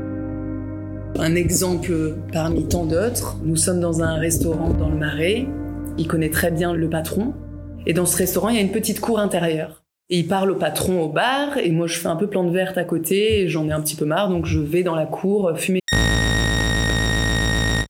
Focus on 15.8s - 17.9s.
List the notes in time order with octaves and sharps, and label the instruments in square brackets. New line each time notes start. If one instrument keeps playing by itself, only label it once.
[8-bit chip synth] A1 A#6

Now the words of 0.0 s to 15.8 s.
Un exemple parmi tant d'autres, nous sommes dans un restaurant dans le Marais. Il connaît très bien le patron, et dans ce restaurant, il y a une petite cour intérieure. Et il parle au patron au bar, et moi je fais un peu plante verte à côté, j'en ai un petit peu marre, donc je vais dans la cour fumer